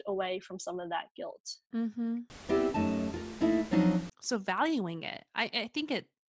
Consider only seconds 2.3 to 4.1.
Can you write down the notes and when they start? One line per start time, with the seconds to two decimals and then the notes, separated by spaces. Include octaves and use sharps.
2.49 G3 B3 C4 E4 G4
2.74 F#2 A3 D#4 A5
3.14 F4 A#4
3.41 A3 A#3 D#4 E4 A4
3.71 F3 F#3 C4 D4 D#4 F4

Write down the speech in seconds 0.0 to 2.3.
away from some of that guilt mm-hmm.